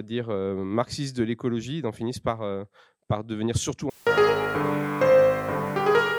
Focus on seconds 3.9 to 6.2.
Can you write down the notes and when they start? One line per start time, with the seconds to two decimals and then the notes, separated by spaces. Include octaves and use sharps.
4.07 G#1 A#4
4.17 G#4
4.29 A#4
4.55 G2 D3
5.01 G#1 C5
5.48 G2 D3
5.76 G4
5.86 G#4
5.95 A#4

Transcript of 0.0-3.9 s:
dire, marxiste de l'écologie, ils en finissent par par devenir surtout